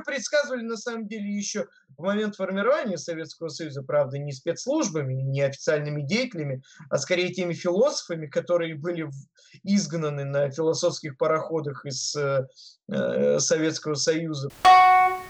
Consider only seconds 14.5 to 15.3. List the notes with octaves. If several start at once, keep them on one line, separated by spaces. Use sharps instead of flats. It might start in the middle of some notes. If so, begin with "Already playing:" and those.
F#4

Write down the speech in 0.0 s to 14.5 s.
предсказывали на самом деле еще в момент формирования Советского Союза, правда, не спецслужбами, не официальными деятелями, а скорее теми философами, которые были изгнаны на философских пароходах из э, э Советского Союза.